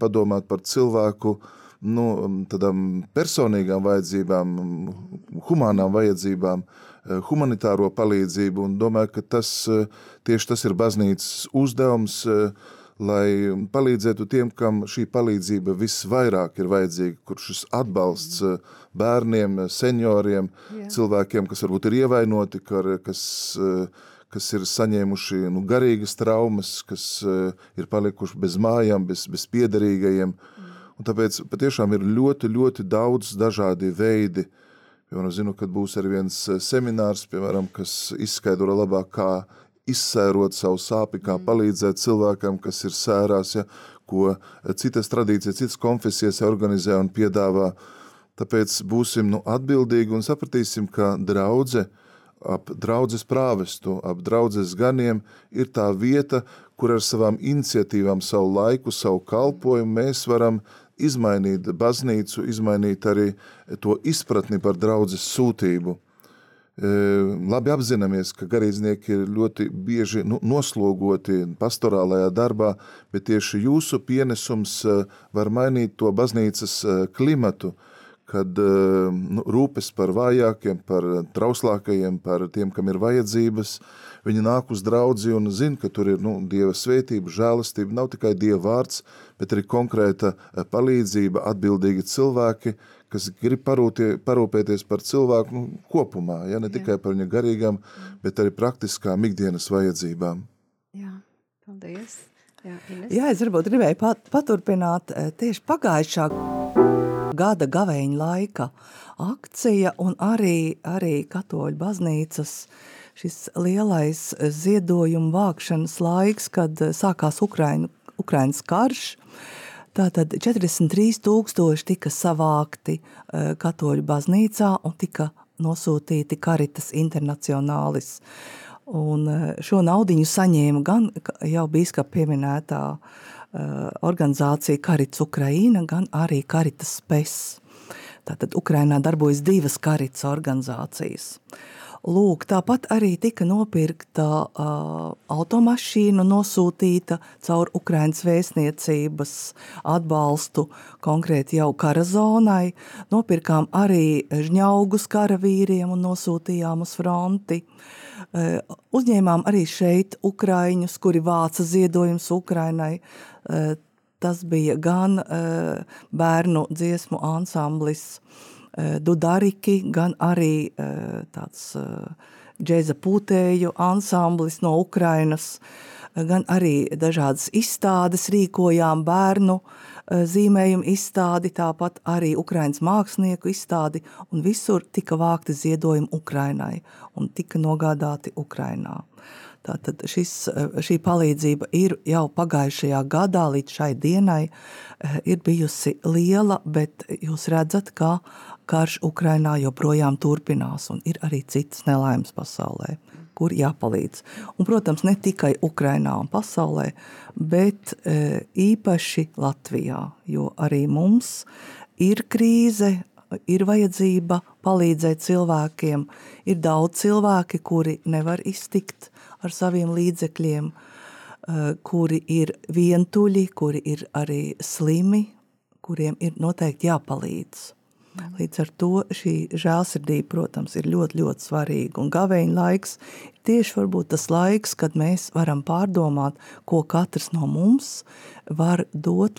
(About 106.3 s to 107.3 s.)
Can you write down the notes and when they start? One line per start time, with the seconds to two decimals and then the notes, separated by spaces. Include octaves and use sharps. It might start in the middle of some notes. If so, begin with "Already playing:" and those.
Already playing: F2 D3 G3 D4
106.76 B2 B3 E4 G4 B4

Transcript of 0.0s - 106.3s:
padomāt par cilvēku, nu, tādām personīgām vajadzībām, humānām vajadzībām, eh, humanitāro palīdzību, un domāju, ka tas, eh, tieši tas ir baznīcas uzdevums, eh, lai palīdzētu tiem, kam šī palīdzība visvairāk ir vajadzīga, kur šis atbalsts eh, bērniem, senioriem, Jā. cilvēkiem, kas varbūt ir ievainoti, kas, eh, kas ir saņēmuši nu, garīgas traumas, kas eh, ir palikuši bez mājām, bez, bez piederīgajiem. Un tāpēc patiešām ir ļoti, ļoti daudz dažādi veidi, Piemēram, zinu, kad būs arī viens seminārs, piemēram, kas izskaidro labāk, kā izsērot savu sāpi, kā mm. palīdzēt cilvēkam, kas ir sērās, ja, ko citas tradīcijas, citas konfesijas organizē un piedāvā. Tāpēc būsim nu, atbildīgi un sapratīsim, ka draudze ap draudzes prāvestu, ap draudzes ganiem ir tā vieta, kur ar savām iniciatīvām, savu laiku, savu kalpojumu mēs varam izmainīt baznīcu, izmainīt arī to izpratni par draudzes sūtību labi apzināmies, ka garīdznieki ir ļoti bieži nu, noslogoti pastorālajā darbā, bet tieši jūsu pienesums var mainīt to baznīcas klimatu, kad nu, rūpes par vājākiem, par trauslākajiem, par tiem, kam ir vajadzības, viņi nāk uz draudzi un zina, ka tur ir nu, Dieva svētība, žēlastība, nav tikai Dieva vārds, bet arī konkrēta palīdzība, atbildīgi cilvēki, kas grib parūtie, parūpēties par cilvēku nu, kopumā, ja, ne Jā. tikai par viņa garīgām, bet arī praktiskām ikdienas vajadzībām. Jā, paldies! Jā, Ines. Jā, es varbūt gribēju pat, paturpināt eh, tieši pagājušā